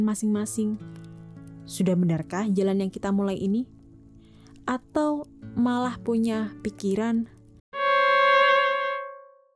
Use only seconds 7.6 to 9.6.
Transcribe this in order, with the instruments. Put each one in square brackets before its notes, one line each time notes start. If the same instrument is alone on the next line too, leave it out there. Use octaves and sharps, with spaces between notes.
[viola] C5 C#5